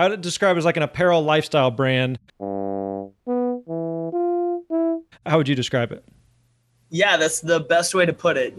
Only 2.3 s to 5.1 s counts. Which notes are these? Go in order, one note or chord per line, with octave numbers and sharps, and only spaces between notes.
G2
B3
E3
F4
E4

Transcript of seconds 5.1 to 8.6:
How would you describe it? Yeah, that's the best way to put it.